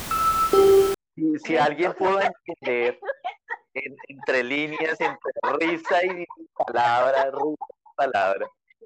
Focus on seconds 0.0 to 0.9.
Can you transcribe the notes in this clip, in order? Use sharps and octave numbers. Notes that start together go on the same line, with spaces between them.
E6
G4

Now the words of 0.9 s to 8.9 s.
si, si alguien pudo entender en- entre líneas, entre risa y palabra, risa y palabra,